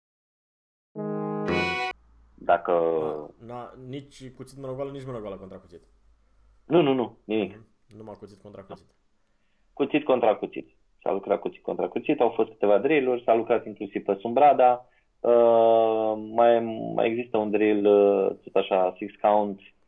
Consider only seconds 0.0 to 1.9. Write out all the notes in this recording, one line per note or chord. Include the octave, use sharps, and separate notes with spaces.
D#3 G#3
F2 F#4 B4 F#5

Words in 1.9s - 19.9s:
Dacă... Na, nici cuțit mână goală, nici mână goală contra cuțit. Nu, nu, nu, nimic. Numai cuțit contra cuțit. Cuțit contra cuțit. S-a lucrat cuțit contra cuțit, au fost câteva drill-uri, s-a lucrat inclusiv pe Sumbrada. Uh, mai, mai există un drill, uh, tot așa, six count